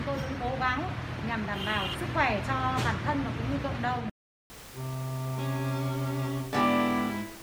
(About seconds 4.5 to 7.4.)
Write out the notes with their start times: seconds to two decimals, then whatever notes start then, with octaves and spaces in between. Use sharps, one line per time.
4.75 C3
5.39 C#4
6.53 G#2 D3 B3 E4 G4